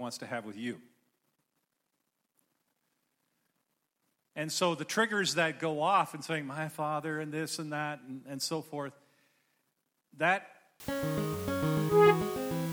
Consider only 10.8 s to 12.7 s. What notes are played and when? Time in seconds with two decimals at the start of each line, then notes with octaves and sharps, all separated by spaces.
10.88 C#4
11.03 D#3
11.17 G#3
11.33 F#2
11.48 C#4
11.63 D#3
11.77 G#3
11.91 E3 G#4
12.06 F#4
12.21 G#3
12.36 C4
12.51 E3